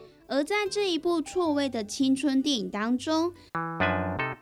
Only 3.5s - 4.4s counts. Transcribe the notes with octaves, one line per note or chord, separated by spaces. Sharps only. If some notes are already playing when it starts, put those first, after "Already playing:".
E3
F#2 F3 D4 B4 E5 G#5
C3 D#4 A4